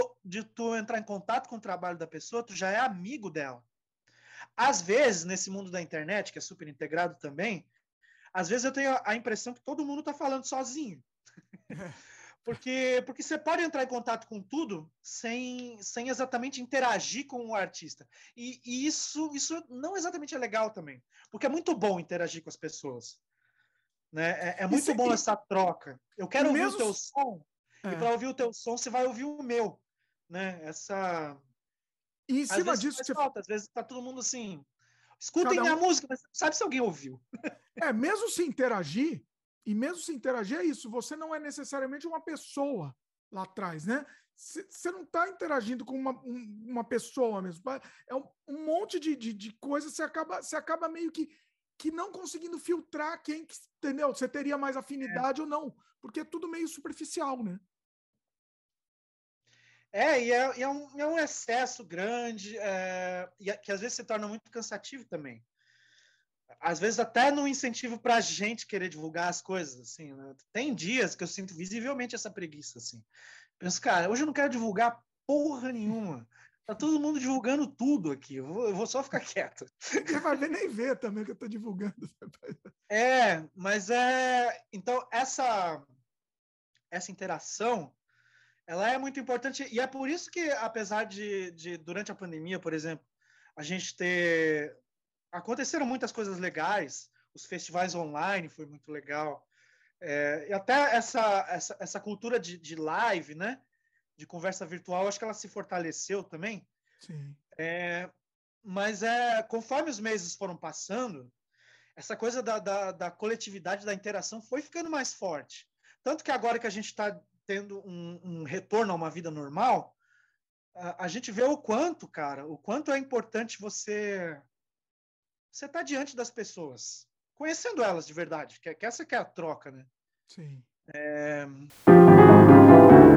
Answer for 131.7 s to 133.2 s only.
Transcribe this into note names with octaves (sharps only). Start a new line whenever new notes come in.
F3 F4 G4
G#1 G4
F#4 G#4
G#2
C#3 F4 G4
E3 F4 G4
D2 E4 F#4